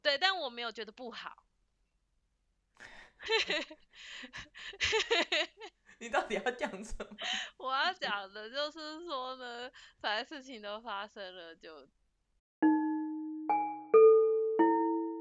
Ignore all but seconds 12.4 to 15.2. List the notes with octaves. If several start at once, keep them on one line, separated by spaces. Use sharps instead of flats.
D#4
G#5
A4
E4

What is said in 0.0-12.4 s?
对，但我没有觉得不好。你到底要讲什么？我要讲的就是说呢，反正事情都发生了，就